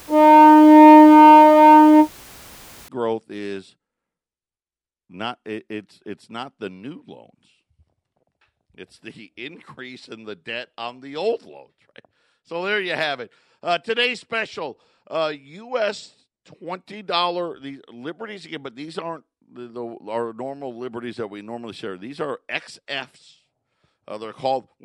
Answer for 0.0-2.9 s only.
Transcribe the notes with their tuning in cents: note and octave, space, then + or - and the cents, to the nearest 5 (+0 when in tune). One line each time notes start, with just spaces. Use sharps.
D#4 -30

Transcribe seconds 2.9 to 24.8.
growth is not. It, it's it's not the new loans it's the increase in the debt on the old loans, right? So there you have it. Uh, today's special, uh, U.S. twenty dollar these liberties again, but these aren't the, the, our normal liberties that we normally share. These are XFs. Uh, they're called